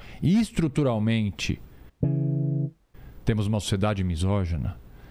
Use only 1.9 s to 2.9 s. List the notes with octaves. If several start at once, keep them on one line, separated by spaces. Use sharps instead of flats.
C#3 E3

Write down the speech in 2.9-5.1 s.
temos uma sociedade misógina,